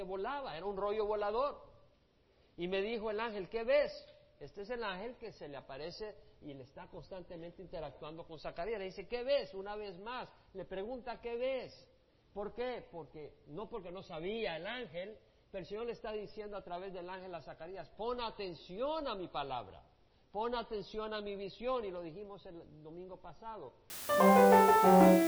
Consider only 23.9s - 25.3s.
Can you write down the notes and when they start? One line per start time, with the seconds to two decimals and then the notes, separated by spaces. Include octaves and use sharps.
24.09 D5
24.20 G3 C5
24.36 B4
24.52 A4
24.68 A4
24.84 F#3 G4
25.00 E4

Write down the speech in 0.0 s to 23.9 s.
volaba, era un rollo volador. Y me dijo el ángel, ¿qué ves? Este es el ángel que se le aparece y le está constantemente interactuando con Zacarías. Le dice, ¿qué ves? Una vez más. Le pregunta, ¿qué ves? ¿Por qué? Porque, no porque no sabía el ángel, pero el Señor le está diciendo a través del ángel a Zacarías, pon atención a mi palabra, pon atención a mi visión, y lo dijimos el domingo pasado,